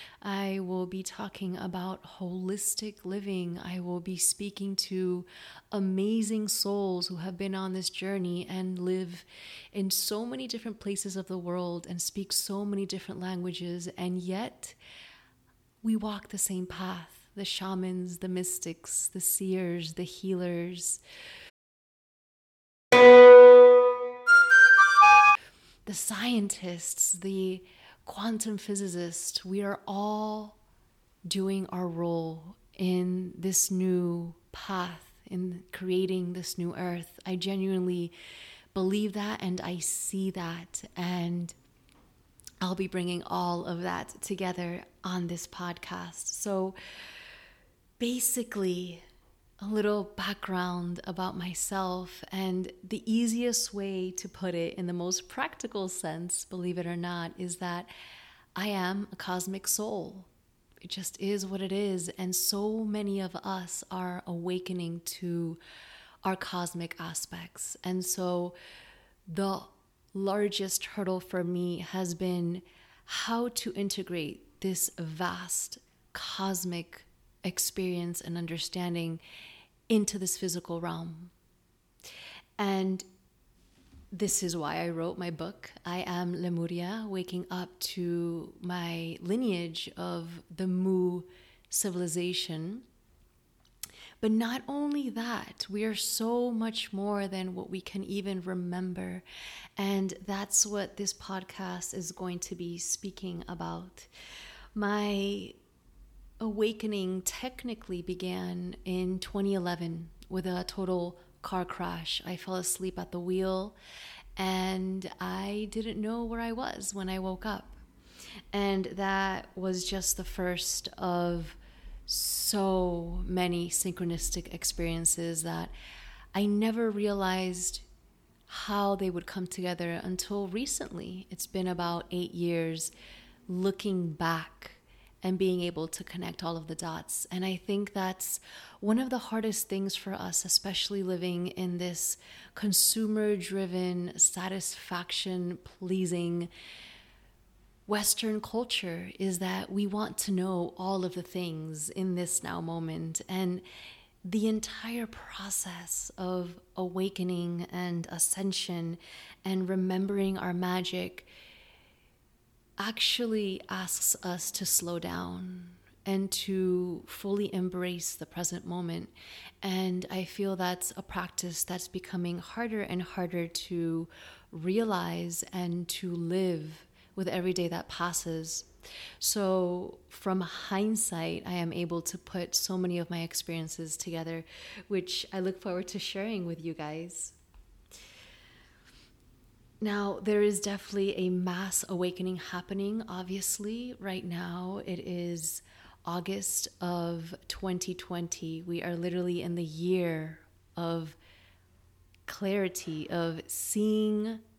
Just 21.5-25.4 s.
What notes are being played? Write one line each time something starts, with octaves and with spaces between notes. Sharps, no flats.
B3 B4
F6
G6
D6
G#5